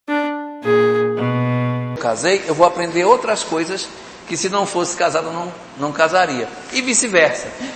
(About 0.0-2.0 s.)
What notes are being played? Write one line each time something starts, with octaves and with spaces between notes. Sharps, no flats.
D4
A#2 G#4
B2